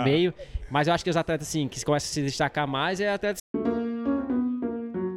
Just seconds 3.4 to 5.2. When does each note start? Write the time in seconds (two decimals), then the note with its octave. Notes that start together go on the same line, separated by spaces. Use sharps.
3.54 A3
3.65 A#3
4.05 C#4
4.18 C4
4.30 B3
4.62 A#3
4.94 F#3